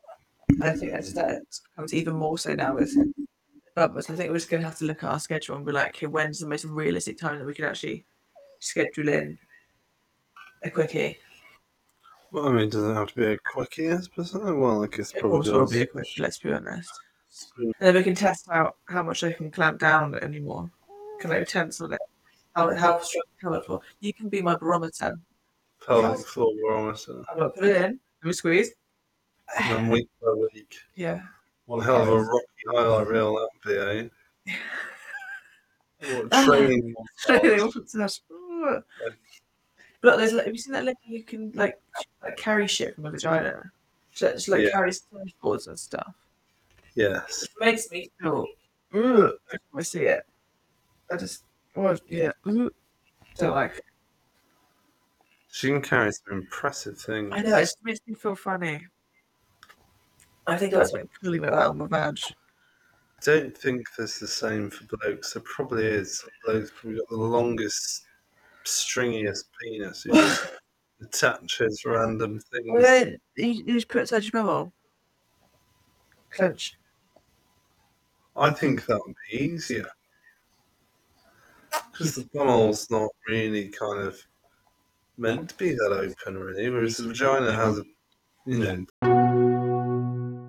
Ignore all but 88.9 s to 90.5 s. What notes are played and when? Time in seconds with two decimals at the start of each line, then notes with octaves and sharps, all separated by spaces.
89.02 B2 F#4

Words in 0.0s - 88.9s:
And I think that's that becomes even more so now with Bubba. I think we're just gonna have to look at our schedule and be like, okay, when's the most realistic time that we can actually schedule in a quickie? Well, I mean, does it have to be a quickie, I suppose? Well, I guess It probably does. be a quick, let's be honest. And then we can test out how much I can clamp down anymore. Can I tense tensile it? How, how strong it for? You can be my barometer. Pelvic floor barometer. I'm going to put it in. Let me squeeze. And then week by week. Yeah. One hell of a rocky highlight reel that would be, eh? What training training. but there's like, have you seen that lady who can like, like carry shit from a vagina? She just like Yeah. carries surfboards and stuff. Yes. It makes me feel ugh, I see it. I just oh yeah. Mm-hmm. So like it. She can carry some impressive things. I know, it just makes me feel funny. I think that's like pulling it out of my badge. I don't think there's the same for blokes. There probably is. Blokes probably got the longest, stringiest penis. Who just attaches random things. Well, then you, you just put it inside your bubble. Clench. I think that would be easier. Because the bumhole's not really kind of meant to be that open, really. Whereas the vagina has, a, you know,